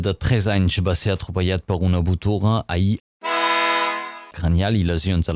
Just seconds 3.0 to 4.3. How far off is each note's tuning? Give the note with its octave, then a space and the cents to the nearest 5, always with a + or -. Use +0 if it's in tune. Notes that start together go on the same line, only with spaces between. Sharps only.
G#3 +0 B3 +0 E4 +25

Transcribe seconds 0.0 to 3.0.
de 3 anys va ser atropellat per una botura ahir